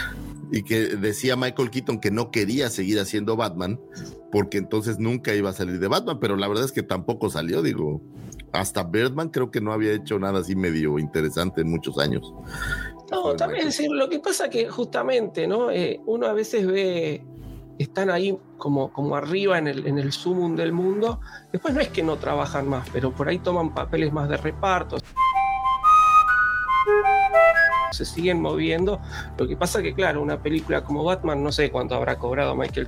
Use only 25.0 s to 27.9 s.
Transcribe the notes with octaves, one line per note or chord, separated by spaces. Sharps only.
C6
G5
C6
D#6
F#6
C6
G#4
G5
E5
G#6
C6